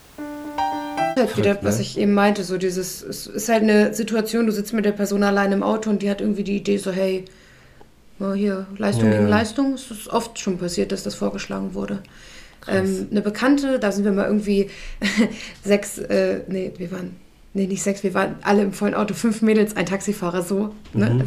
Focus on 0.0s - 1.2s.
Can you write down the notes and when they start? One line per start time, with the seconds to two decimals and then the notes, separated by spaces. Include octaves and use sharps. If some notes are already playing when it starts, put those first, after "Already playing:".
0.18 D4
0.45 D4
0.58 G5 A#5
0.72 D4
0.97 E3 E5 G5